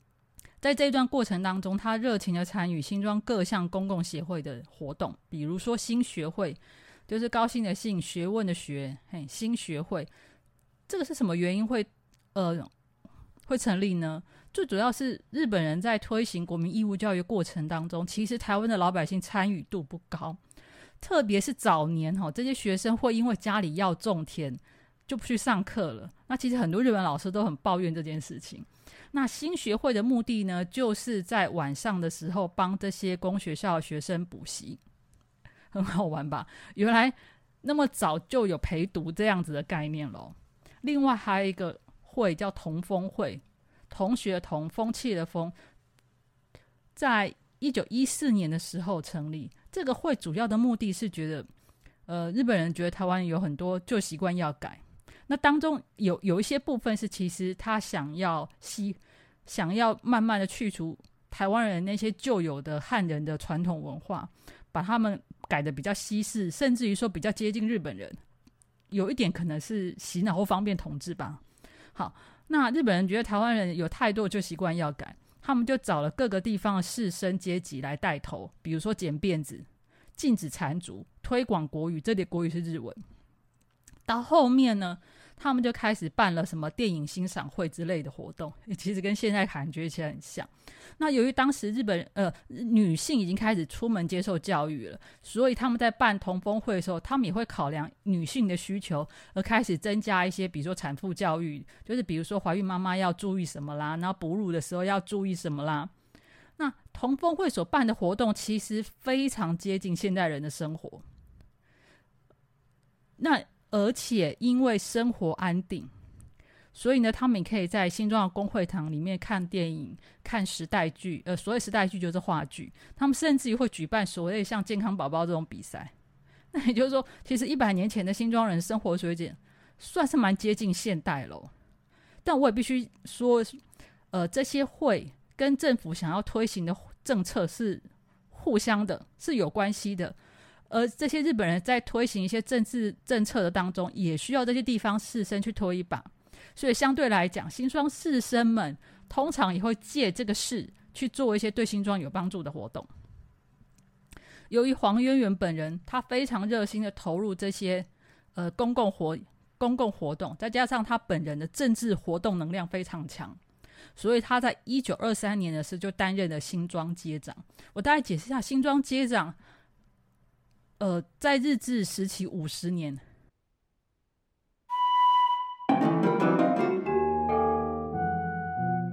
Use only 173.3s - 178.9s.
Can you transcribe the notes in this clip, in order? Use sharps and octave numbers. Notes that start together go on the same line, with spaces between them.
B5
B1 C#4 G5
E3 G#3 A3 D#4
G3 F4 A#4 B5
E3 F#3 G3 C4 D4 D#4
C4 D#4 D#5 F5
G3 A3 F4 F#4
D#2 F#4 G4 G#5 E7
A4 D#5 F5 G5 D6
F2 E3 G#3 F#5
B2 F3